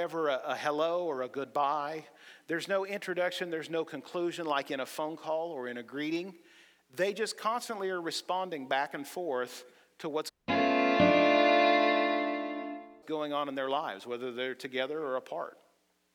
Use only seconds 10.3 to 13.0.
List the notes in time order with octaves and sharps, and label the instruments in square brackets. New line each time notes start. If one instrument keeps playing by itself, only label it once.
[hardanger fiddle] A3 F4 [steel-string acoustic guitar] B3 C#4
[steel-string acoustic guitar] D4 D#4